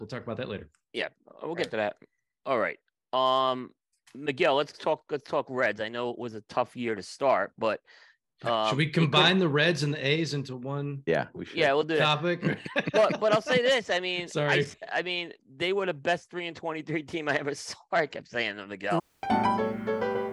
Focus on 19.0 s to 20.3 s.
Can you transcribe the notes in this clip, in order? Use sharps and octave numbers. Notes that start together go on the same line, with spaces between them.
G5
B1 A2 G3 F#5 A5
G5 B5
A4 C#5
A4 C#5
G4 B4
G4 B4